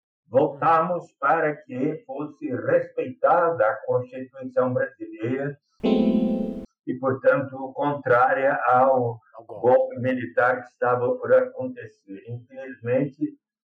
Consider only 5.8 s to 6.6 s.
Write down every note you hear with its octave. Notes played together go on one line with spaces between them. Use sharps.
F#3 G#3 A3 B3 C4 E4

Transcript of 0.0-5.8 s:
votamos para que fosse respeitada a Constituição brasileira